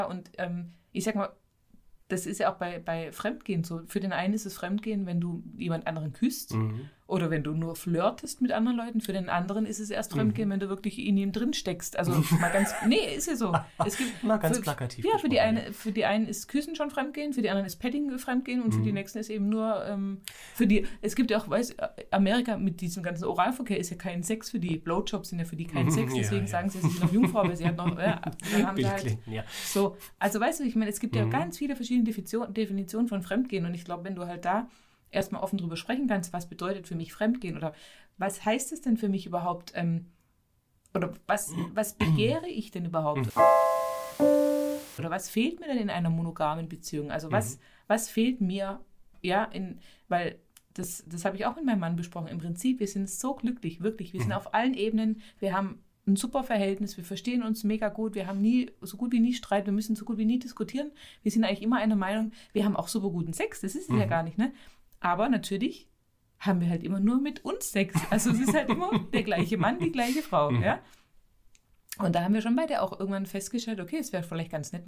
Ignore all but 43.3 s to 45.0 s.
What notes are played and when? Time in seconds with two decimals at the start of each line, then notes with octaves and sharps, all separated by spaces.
43.36 C5 D5 E5 G#5 C6 D6
44.20 D4 C5